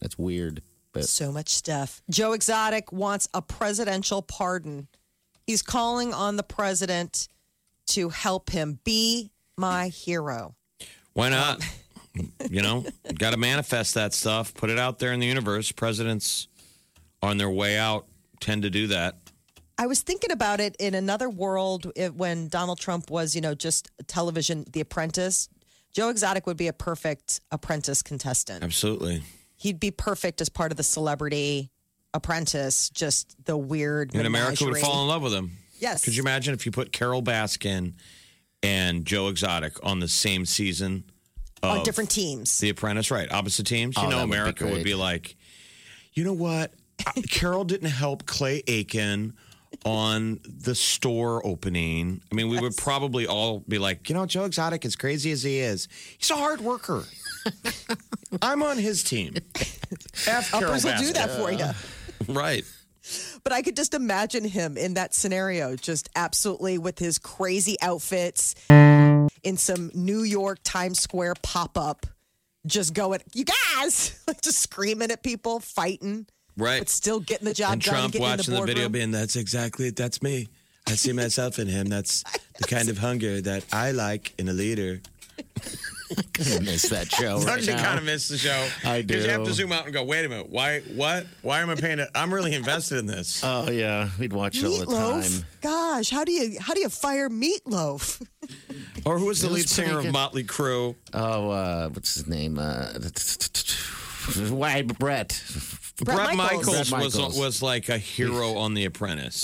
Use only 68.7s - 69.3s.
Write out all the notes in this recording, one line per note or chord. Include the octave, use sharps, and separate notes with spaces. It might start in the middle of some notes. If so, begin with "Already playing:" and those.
Already playing: D3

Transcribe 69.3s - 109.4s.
in some New York Times Square pop up, just going, you guys, like just screaming at people, fighting, Right. but still getting the job and done. Trump watching the, the, video being, that's exactly, that's me. I see myself in him. That's the kind of hunger that I like in a leader. I miss that show Don't right you now. kind of miss the show? I Because you have to zoom out and go, wait a minute, why, what, why am I paying it? I'm really invested in this. Oh yeah, we'd watch it all the time. Gosh, how do you how do you fire Meatloaf? or who was the was lead singer pretty of. Motley Crue? Oh, uh, what's his name? Uh, why Bret? Bret Bret Michaels. Michaels, was was like a hero on The Apprentice.